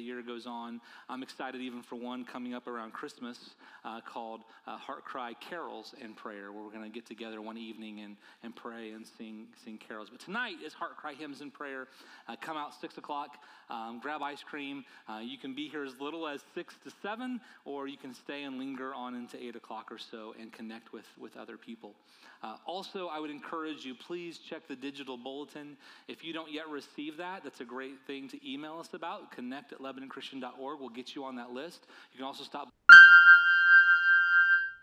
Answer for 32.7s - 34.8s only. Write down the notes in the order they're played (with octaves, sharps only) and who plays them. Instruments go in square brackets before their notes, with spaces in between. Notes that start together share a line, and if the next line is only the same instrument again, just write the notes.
[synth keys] F6 G6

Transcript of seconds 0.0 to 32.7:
year goes on. I'm excited even for one coming up around Christmas uh, called uh, Heart Cry Carols and Prayer, where we're going to get together one evening and, and pray and sing, sing carols. But tonight is Heart Cry Hymns and Prayer. Uh, come out 6 o'clock, um, grab ice cream. Uh, you can be here as little as 6 to 7, or you can stay and linger on into 8 o'clock or so and connect with, with other people. Uh, also, also, I would encourage you, please check the digital bulletin. If you don't yet receive that, that's a great thing to email us about. Connect at LebanonChristian.org. We'll get you on that list. You can also stop